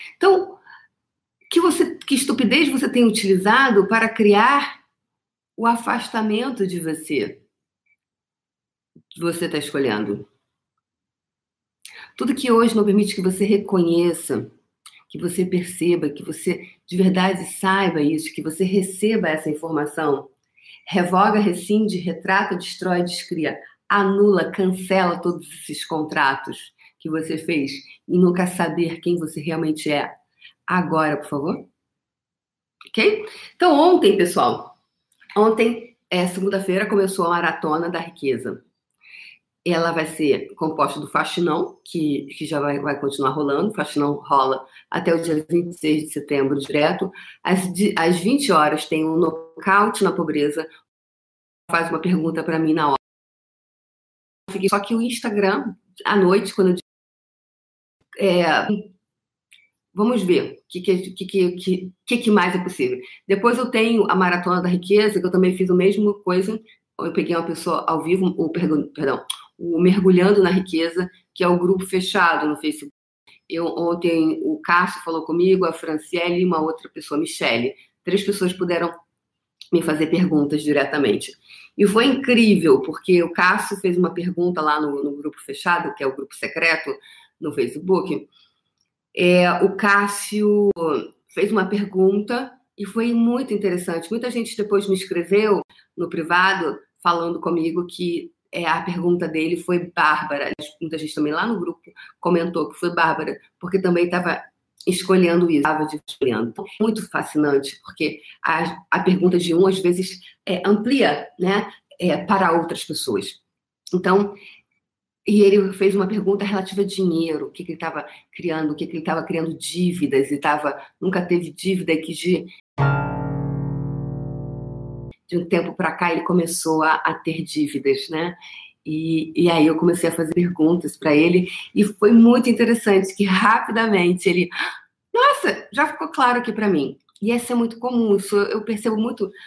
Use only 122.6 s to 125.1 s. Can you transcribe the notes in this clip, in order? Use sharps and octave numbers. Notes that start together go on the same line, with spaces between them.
A#1 C#3 C#4 D#4 A5 F6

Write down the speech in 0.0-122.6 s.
Então, que você, que estupidez você tem utilizado para criar o afastamento de você você está escolhendo? Tudo que hoje não permite que você reconheça, que você perceba, que você de verdade saiba isso, que você receba essa informação, revoga, rescinde, retrata, destrói, descria, anula, cancela todos esses contratos que você fez e nunca saber quem você realmente é agora, por favor. Ok? Então, ontem, pessoal, ontem, é, segunda-feira, começou a Maratona da Riqueza. Ela vai ser composta do faxinão, que, que já vai, vai continuar rolando. O faxinão rola até o dia 26 de setembro, direto. Às, às 20 horas tem um nocaute na pobreza. Faz uma pergunta para mim na hora. Só que o Instagram, à noite, quando eu é, Vamos ver o que, que, que, que, mais é possível. Depois eu tenho a Maratona da Riqueza, que eu também fiz a mesma coisa. Eu peguei uma pessoa ao vivo, o, perdão, o Mergulhando na Riqueza, que é o grupo fechado no Facebook. Eu, ontem o Cássio falou comigo, a Franciele e uma outra pessoa, Michele. Três pessoas puderam me fazer perguntas diretamente. E foi incrível, porque o Cássio fez uma pergunta lá no, no grupo fechado, que é o grupo secreto no Facebook, é, o Cássio fez uma pergunta e foi muito interessante. Muita gente depois me escreveu no privado falando comigo que é, a pergunta dele foi Bárbara. Muita gente também lá no grupo comentou que foi Bárbara, porque também estava escolhendo isso, estava escolhendo. Então, muito fascinante, porque a, a pergunta de um às vezes é, amplia, né? é, para outras pessoas. Então, e ele fez uma pergunta relativa a dinheiro, o que, que ele estava criando, o que, que ele estava criando dívidas, e tava, nunca teve dívida, que de,